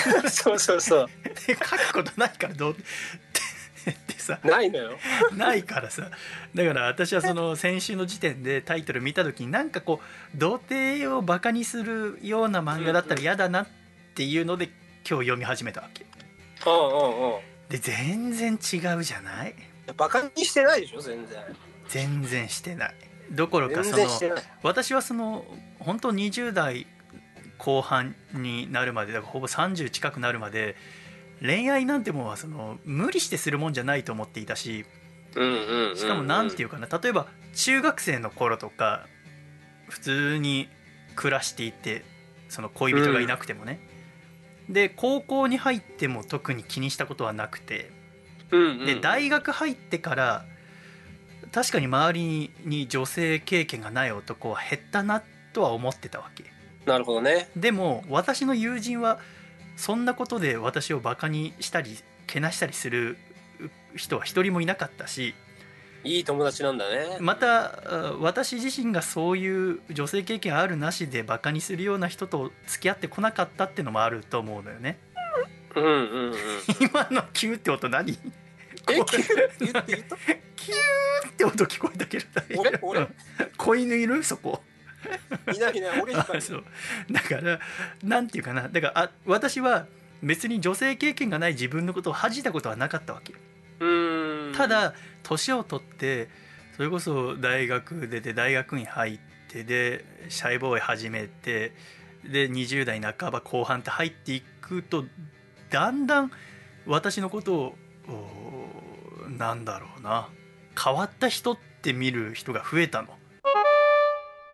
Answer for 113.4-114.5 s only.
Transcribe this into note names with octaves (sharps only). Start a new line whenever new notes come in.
C#5
G#4
D5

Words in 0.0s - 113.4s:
そうそうそう。書くことないからどう？ってさないのよ。ないからさだから私はその先週の時点でタイトル見た時になんかこう童貞をバカにするような漫画だったら嫌だなっていうので今日読み始めたわけうんうんうん。で全然違うじゃない？バカにしてないでしょ、全然。全然してないどころか全その。私はその 本当20代 後半になるまでだからほぼ30近くなるまで 恋愛なんてもんはその無理してするもんじゃないと思っていたしうんうんうん。しかも何ていうかな例えば中学生の頃とか普通に暮らしていてその恋人がいなくてもね、で高校に入っても特に気にしたことはなくてうんうん。で大学入ってから確かに周りに女性経験がない男は減ったなとは思ってたわけなるほどね。でも私の友人はそんなことで私をバカにしたりけなしたりする人は一人もいなかったしいい友達なんだね。またあ私自身がそういう女性経験あるなしでバカにするような人と付き合ってこなかったってのもあると思うのよね。うんうんうん。今のキューって音何？え、言って言った？キューって音聞こえたけど俺俺うん子犬いる？そこいないいない、俺しかいない。あそう。だからなんていうかな。だからあ私は別に女性経験がない自分のことを恥じたことはなかったわけ。た、だ年を取ってそれこそ大学出て大学院入ってでシャイボーイ始めて で20代半ば後半って入っていくと だんだん私のことをおなんだろうな。変わった人って見る人が増えたの